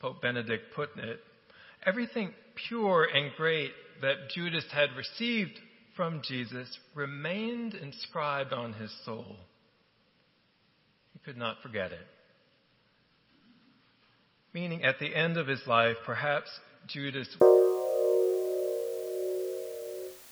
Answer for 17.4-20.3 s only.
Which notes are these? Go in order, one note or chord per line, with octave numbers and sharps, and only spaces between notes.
F#4 A#4 C5 D5 D#5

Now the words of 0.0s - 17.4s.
Pope Benedict put it, everything pure and great that Judas had received from Jesus remained inscribed on his soul. He could not forget it. Meaning, at the end of his life, perhaps Judas'